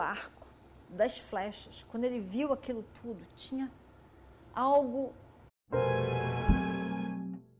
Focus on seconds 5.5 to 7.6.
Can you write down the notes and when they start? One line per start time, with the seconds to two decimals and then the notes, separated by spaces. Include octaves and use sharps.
5.72 F1 B2 G3 A3 A#4 C5 G#5
6.48 F#3 C4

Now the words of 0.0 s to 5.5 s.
arco, das flechas. Quando ele viu aquilo tudo, tinha algo,